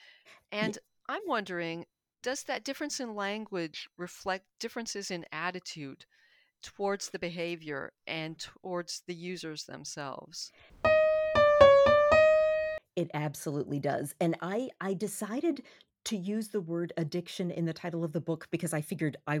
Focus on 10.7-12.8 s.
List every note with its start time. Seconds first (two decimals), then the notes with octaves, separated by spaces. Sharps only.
10.85 D#5
11.35 D5
11.61 C#5
11.86 D5
12.12 D#5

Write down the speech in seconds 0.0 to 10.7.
And I'm wondering does that difference in language reflect differences in attitude towards the behavior and towards the users themselves?